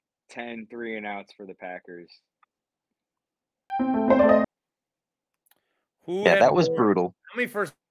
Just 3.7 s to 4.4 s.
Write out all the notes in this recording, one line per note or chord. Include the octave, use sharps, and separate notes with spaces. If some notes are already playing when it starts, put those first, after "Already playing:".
Already playing: G5
C4
A3
C4 C5
A3 D5
D#5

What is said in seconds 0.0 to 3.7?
10 three and outs for the Packers.